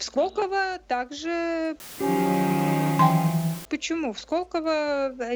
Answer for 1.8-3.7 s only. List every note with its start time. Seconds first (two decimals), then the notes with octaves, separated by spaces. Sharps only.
2.00 D#3 F3 F#3 C#4 G4
2.99 E3 E5 G5 G#5 C6